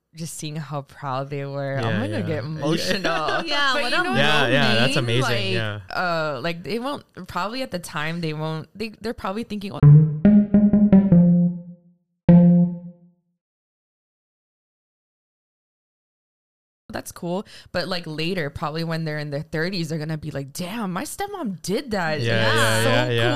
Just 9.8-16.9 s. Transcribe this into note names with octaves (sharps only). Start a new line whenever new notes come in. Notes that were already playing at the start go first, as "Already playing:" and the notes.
D3
D#3
G#3
G#3
G#3
G3
F3
F3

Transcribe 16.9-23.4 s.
that's cool. But like later, probably when they're in their 30s, they're gonna be like, damn, my stepmom did that. Yeah, That's yeah, so yeah, yeah.